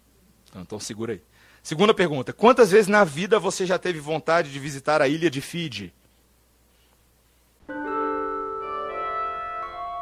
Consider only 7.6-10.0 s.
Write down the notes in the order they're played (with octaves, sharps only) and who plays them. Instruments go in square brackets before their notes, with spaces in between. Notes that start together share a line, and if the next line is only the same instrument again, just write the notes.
[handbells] D4 C5 F#6
G4 A4 E6
[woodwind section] D2 A2 D5
F4 C5 E5
[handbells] F5 C#6